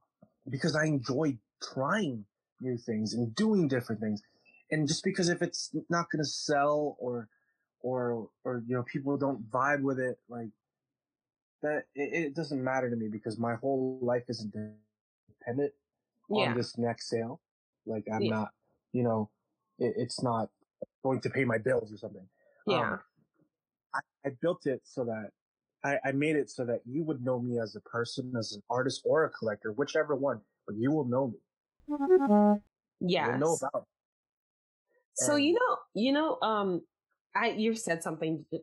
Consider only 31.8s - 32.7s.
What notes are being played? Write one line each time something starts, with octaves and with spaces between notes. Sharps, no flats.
D4
C#4
F#4
C#4
G#3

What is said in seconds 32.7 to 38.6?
Yeah. know about. So you know, you know, um, I you said something